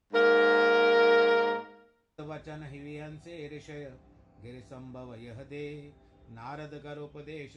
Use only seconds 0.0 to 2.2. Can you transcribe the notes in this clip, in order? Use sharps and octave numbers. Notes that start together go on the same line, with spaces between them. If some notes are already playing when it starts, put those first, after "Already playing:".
G#2 A#3 A#4